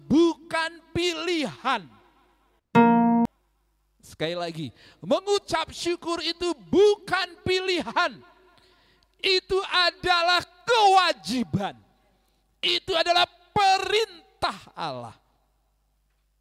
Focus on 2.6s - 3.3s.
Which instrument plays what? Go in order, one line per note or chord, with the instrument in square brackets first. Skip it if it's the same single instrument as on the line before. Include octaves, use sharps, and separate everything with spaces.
[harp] A#3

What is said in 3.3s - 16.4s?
Sekali lagi, mengucap syukur itu bukan pilihan. Itu adalah kewajiban. Itu adalah perintah Allah.